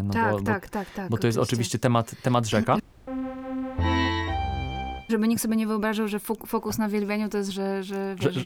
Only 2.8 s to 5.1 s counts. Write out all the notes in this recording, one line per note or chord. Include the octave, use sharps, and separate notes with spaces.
C4
F2 A3 E4 A#6
C2 G5